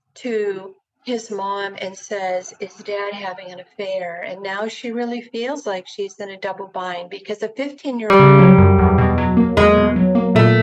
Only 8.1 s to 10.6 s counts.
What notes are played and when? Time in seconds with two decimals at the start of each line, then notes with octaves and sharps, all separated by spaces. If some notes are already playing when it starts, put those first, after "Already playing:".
Already playing: G3
8.20 C#3
8.39 F#3
8.58 F#2
8.79 E2
8.98 B2
9.18 F#3
9.37 A#3
9.57 E2 G#3
9.77 B2
9.96 F#3
10.15 A#3
10.35 A#2 A3